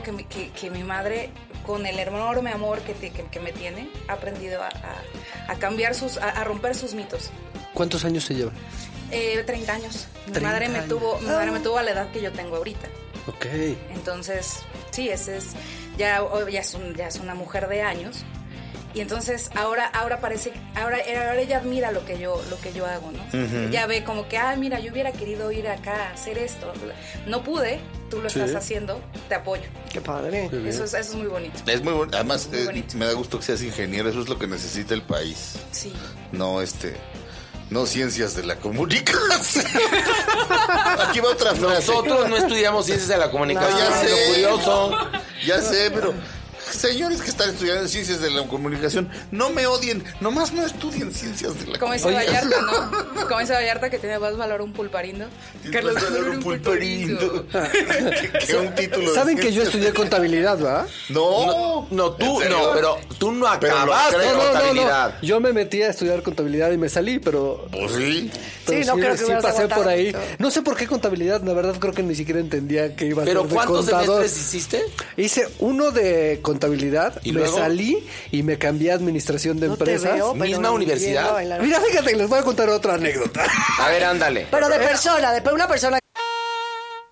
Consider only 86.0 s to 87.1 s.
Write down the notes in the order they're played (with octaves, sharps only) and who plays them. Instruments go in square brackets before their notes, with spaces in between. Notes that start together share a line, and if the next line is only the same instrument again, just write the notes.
[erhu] A#4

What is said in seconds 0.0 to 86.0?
que mi, que, que mi madre con el enorme amor que, te- que, que me tiene ha aprendido a, a- a cambiar sus, a, a romper sus mitos. ¿Cuántos años se llevan? Eh, 30 años. Mi 30 madre me años. tuvo, mi madre me tuvo a la edad que yo tengo ahorita. Ok. Entonces, sí, ese es ya, ya, es, un- ya es una mujer de años. Y entonces ahora, ahora parece, ahora, ahora ella admira lo que yo, lo que yo hago, ¿no? Ya ve como que, ah, mira, yo hubiera querido ir acá a hacer esto. No pude, tú lo Sí. estás haciendo, te apoyo. Qué padre. Eso es, eso es muy bonito. Es muy. Además, eh, bonito. me da gusto que seas ingeniero. Eso es lo que necesita el país. Sí. No, este. No ciencias de la comunicación. Aquí va otra frase. Nosotros no estudiamos ciencias de la comunicación, ya es sé. lo curioso. Ya sé, pero. Señores que están estudiando ciencias de la comunicación, no me odien, nomás no estudien ciencias de la Como dice. Vallarta, ¿no? Como dice Vallarta que tiene más valor un pulparindo. Carlos Valor un pulparindo. que, que un título de Saben que yo estudié contabilidad, ¿verdad? No, No, no, tú, no, pero tú no Pero acabaste No, no, contabilidad. Yo me metí a estudiar contabilidad y me salí, pero. Pues sí. pero Sí, no creo que sí pasé aguantado por ahí. No sé por qué contabilidad, la verdad creo que ni siquiera entendía que iba a Pero ser de ¿cuántos semestres hiciste? Hice uno de contabilidad, ¿Y me luego? salí y me cambié a administración de No te empresas. veo, ¿Misma universidad? Mira, fíjate que les voy a contar otra anécdota. A ver, ándale. Pero de persona, de una persona